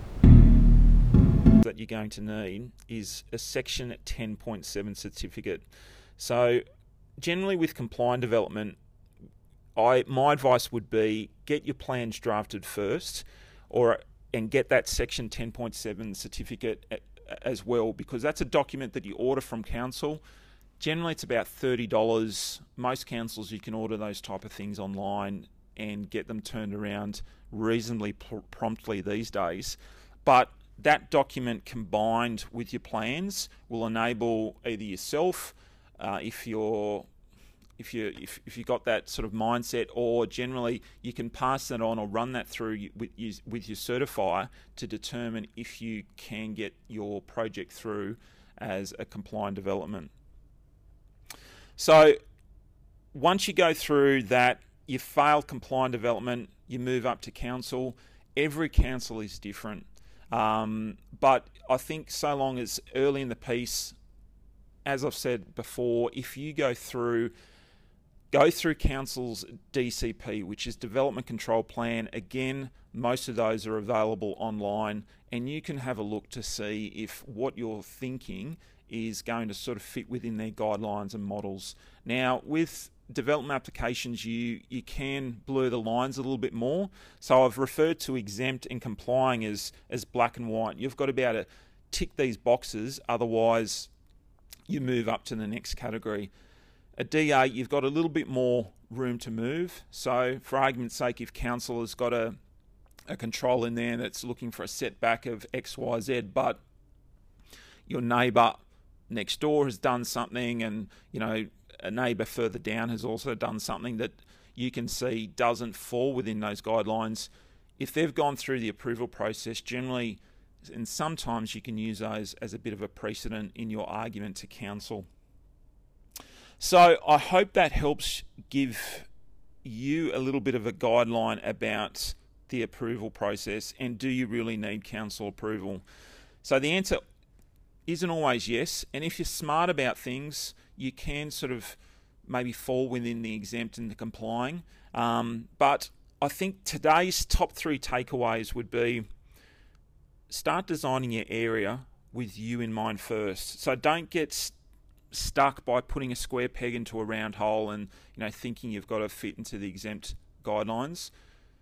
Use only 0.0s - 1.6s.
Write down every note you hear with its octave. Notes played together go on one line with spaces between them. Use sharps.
D#1
C#3 E3
G3 A3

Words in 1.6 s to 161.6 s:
that you're going to need is a section 10.7 certificate. So generally with compliant development, I my advice would be get your plans drafted first or and get that section 10.7 certificate as well because that's a document that you order from council. Generally it's about $30. Most councils you can order those type of things online and get them turned around reasonably pr- promptly these days. But that document combined with your plans will enable either yourself, uh, if you're if you if, if you got that sort of mindset, or generally you can pass that on or run that through with with your certifier to determine if you can get your project through as a compliant development. So once you go through that you fail compliant development, you move up to council. Every council is different. Um, but I think so long as early in the piece, as I've said before, if you go through go through council's DCP, which is Development Control Plan. Again, most of those are available online, and you can have a look to see if what you're thinking is going to sort of fit within their guidelines and models. Now, with development applications, you, you can blur the lines a little bit more. So I've referred to exempt and complying as, as black and white. You've got to be able to tick these boxes, otherwise you move up to the next category. A DA, you've got a little bit more room to move. So for argument's sake, if council has got a, a control in there that's looking for a setback of X, Y, Z, but your neighbour next door has done something and, you know, a neighbour further down has also done something that you can see doesn't fall within those guidelines. If they've gone through the approval process, generally, and sometimes you can use those as a bit of a precedent in your argument to council. So I hope that helps give you a little bit of a guideline about the approval process and do you really need council approval? So the answer isn't always yes. And if you're smart about things, you can sort of maybe fall within the exempt and the complying. Um, but I think today's top three takeaways would be start designing your area with you in mind first. So don't get st- stuck by putting a square peg into a round hole and you know thinking you've got to fit into the exempt guidelines.